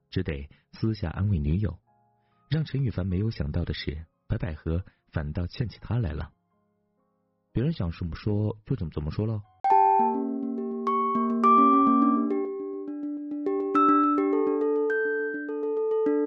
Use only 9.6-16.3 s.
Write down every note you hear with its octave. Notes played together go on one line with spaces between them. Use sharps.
G5
G4 A5
G4
A#3
C#4
G4
A#3
G4
A#3
G4 C#6
G4
A#3
A#3
G4 D6
C#4
C#4
A#3
D4
G4
G4
G4
D4
D4
D4
D4
D4
D4
G4
G4
D4 E6
D4
D4
G4
A4
D4
A4
A4
A4 G6
D4
D4
D4
A4
A4
A4
A4
D4